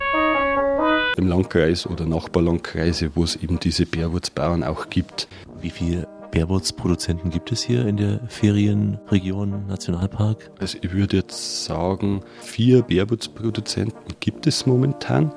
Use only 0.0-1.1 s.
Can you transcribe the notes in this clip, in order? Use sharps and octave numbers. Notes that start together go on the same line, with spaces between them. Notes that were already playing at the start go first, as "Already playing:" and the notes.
Already playing: C#5
D#4
C#4
C#4
D#4 B4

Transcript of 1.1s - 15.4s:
im Landkreis oder Nachbarlandkreise, wo es eben diese Bärwurzbauern auch gibt. Wie viele Bärwurzproduzenten gibt es hier in der Ferienregion Nationalpark? Also ich würde jetzt sagen, vier Bärwurzproduzenten gibt es momentan.